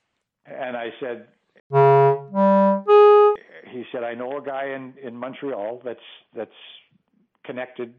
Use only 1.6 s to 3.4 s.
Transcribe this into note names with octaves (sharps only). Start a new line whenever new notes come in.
C#3
G3
G#4